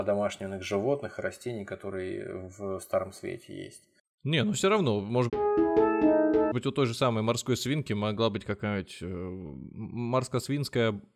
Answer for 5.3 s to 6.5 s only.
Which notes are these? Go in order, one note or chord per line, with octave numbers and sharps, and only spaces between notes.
G#4
E4
A4
D#4
A4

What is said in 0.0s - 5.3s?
одомашненных животных и растений, которые в Старом Свете есть. Не, ну все равно, может